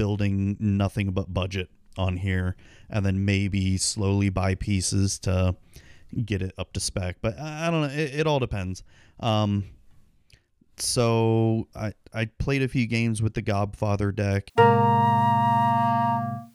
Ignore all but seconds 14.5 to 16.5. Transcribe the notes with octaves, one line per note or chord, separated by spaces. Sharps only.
A2 C3 G#3 A#3 A#4 A#5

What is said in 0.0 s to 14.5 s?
building nothing but budget on here, and then maybe slowly buy pieces to get it up to spec. But I don't know. It, it all depends. Um, so I I played a few games with the Godfather deck,